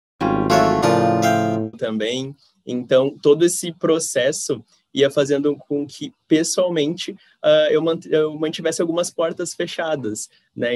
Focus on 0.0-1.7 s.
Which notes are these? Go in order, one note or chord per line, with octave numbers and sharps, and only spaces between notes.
G#1 G3 C#4 F4
E3 F#3 A3 F4 C#5 E5
A2 C#3 F3 D4 F4 A#4
E5 F5 G5